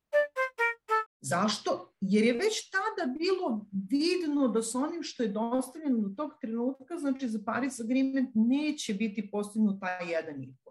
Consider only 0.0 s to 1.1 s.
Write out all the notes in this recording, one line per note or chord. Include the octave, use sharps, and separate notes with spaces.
D5
C5
A#4
A4